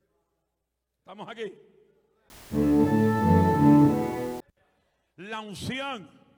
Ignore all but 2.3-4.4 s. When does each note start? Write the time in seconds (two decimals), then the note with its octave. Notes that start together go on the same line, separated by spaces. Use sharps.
2.51 D2 D3 A3
2.85 A2 A3 A4
3.20 F#2 E3 A3
3.54 E2 D3 A3
3.89 B2 B3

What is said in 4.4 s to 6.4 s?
La unción